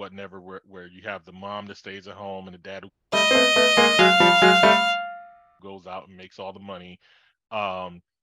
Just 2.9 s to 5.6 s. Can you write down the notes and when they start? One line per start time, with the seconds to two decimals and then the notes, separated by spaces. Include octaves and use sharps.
3.13 G3 A3 D#5
3.31 C4
3.35 A3 B3
3.56 A3 B3
3.77 G#3 A#3
3.99 F#3 G#3 F5
4.20 F3 G3
4.42 F#3 G#3
4.63 G3 A3